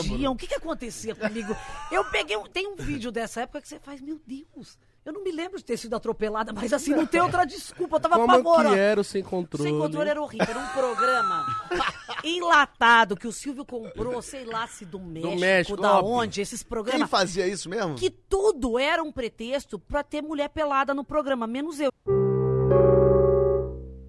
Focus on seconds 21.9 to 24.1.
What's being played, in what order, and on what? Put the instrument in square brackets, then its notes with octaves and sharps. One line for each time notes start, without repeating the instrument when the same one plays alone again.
[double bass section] C2 [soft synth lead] G4
[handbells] F#4 G#4 C#5